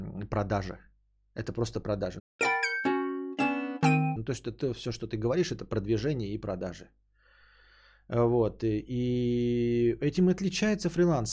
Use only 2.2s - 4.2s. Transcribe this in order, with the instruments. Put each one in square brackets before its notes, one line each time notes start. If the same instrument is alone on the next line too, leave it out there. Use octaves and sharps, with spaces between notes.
[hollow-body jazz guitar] A#4 F#5 B5 [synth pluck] G5 A6 D7
[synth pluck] G6 C#7
[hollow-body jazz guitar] C#4 F#4
[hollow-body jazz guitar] B3 C#4 D4 [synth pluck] E7
[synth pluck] D#3 G5 D#7 [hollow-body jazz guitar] C4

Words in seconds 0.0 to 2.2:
продажа. Это просто продажа.